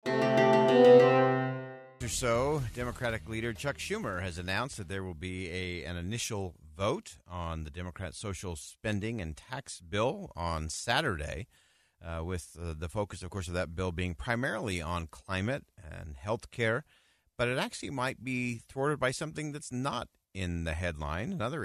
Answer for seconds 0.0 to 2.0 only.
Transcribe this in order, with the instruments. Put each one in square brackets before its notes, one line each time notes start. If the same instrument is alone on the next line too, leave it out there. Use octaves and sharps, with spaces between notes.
[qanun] C3 [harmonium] A3
[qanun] G4
G4
G4
[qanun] C3 [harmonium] B3
[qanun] C3
[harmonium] C4 [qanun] G4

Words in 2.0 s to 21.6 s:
or so, Democratic leader Chuck Schumer has announced that there will be a, an initial vote on the Democrat social spending and tax bill on Saturday uh, with uh, the focus, of course, of that bill being primarily on climate and health care. But it actually might be thwarted by something that's not in the headline, another